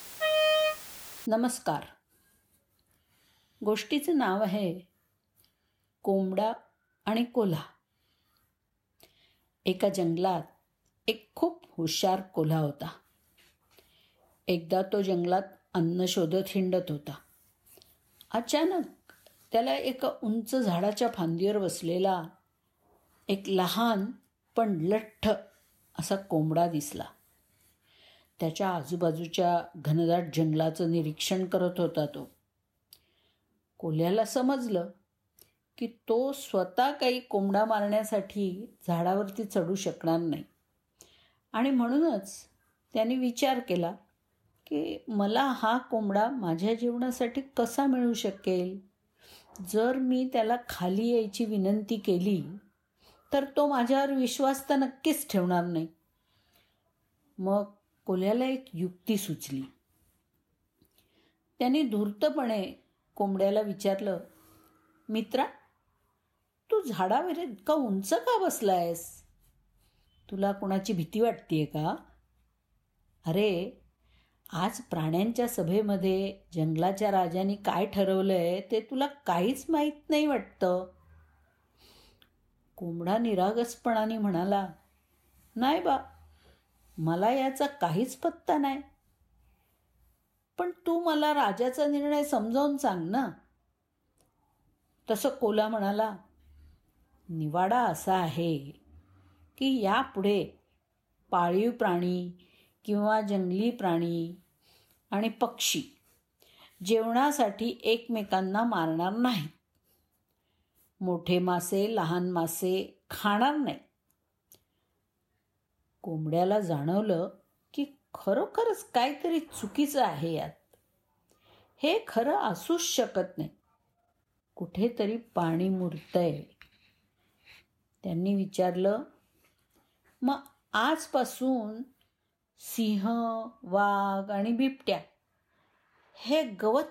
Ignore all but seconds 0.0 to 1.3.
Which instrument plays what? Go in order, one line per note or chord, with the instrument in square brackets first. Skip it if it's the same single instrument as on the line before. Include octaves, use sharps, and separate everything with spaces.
[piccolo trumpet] D#5